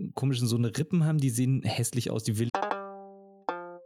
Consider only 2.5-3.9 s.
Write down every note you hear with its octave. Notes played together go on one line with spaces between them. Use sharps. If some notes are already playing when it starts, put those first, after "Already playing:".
G3
G#3
G3
F3